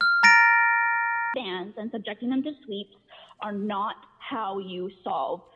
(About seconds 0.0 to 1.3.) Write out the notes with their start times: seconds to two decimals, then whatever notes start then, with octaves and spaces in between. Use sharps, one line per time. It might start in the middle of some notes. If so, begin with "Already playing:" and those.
0.01 F6
0.23 A#5 A6 A#6 D7